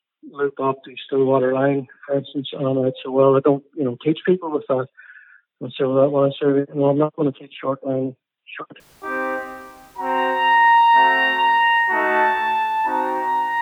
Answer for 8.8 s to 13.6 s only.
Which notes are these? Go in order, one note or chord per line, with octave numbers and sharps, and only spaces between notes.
C4 D#4 G4
C4 F#4 A#5
A3 C4 F#4
A3 D#4 F#4 A5
C4 D#4 F#4 A#5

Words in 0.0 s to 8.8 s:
loop up the Stillwater line, for instance, and I'd say, well, I don't, you know, teach people with that. And so that one, I said, no, I'm not going to teach short line, short